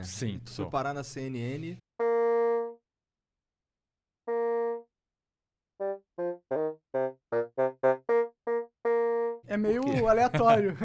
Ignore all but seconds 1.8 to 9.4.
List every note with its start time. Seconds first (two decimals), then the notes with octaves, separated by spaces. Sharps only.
2.00 A#3
4.28 A#3
5.80 G3
6.18 F3
6.51 C3
6.56 D#3
6.94 C3
7.32 A#2
7.58 C3
7.83 C3
8.09 A#3
8.47 A#3
8.85 A#3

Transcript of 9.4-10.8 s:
É meio aleatório.